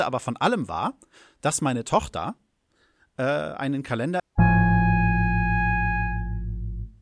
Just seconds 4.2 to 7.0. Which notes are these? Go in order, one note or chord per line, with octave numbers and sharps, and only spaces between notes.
G#1 A2 F3 G#5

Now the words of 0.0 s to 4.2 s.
aber von allem war, dass meine Tochter äh, einen Kalender